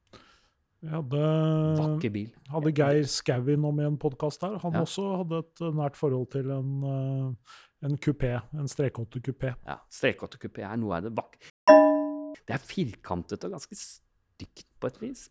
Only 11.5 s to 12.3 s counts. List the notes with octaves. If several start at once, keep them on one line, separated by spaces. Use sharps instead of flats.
D4 D#5 B5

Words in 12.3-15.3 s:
Det er firkantet og ganske stygt på et vis.